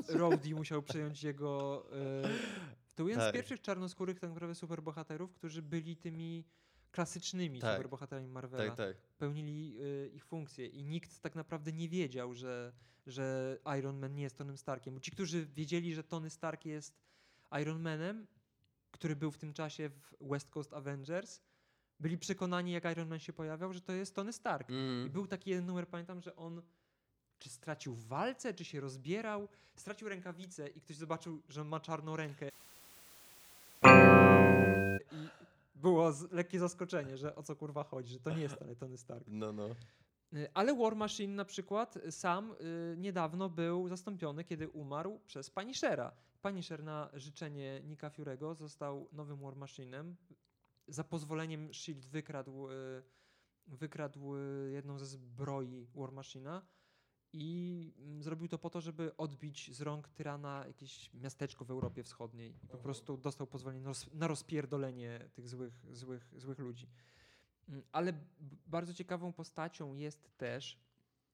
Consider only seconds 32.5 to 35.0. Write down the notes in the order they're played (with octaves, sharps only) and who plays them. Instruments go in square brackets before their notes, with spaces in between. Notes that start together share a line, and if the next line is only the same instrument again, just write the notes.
[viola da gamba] G2 [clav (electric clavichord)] C3 G4 [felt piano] F#3 C5 [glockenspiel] G6 D#7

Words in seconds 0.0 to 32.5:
Rhodey musiał przejąć jego e, to jeden Tak. z pierwszych czarnoskórych tak naprawdę superbohaterów, którzy byli tymi klasycznymi Tak. superbohaterami Marvela Tak, tak. pełnili y, ich funkcje i nikt tak naprawdę nie wiedział, że, że Iron Man nie jest Tonym Starkiem. Bo ci, którzy wiedzieli, że Tony Stark jest Iron Manem, który był w tym czasie w West Coast Avengers, byli przekonani, jak Iron Man się pojawiał, że to jest Tony Stark. I Mm. był taki jeden numer, pamiętam, że on czy stracił walce, czy się rozbierał, stracił rękawicę i ktoś zobaczył, że ma czarną rękę